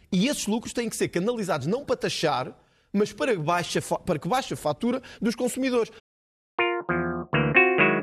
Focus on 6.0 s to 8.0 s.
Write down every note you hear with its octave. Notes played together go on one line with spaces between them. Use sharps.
F4 A#4
E2 F3
D2 E3 A#3
C4 F4 F#4
D#3 F#3 G#3 E4 F#4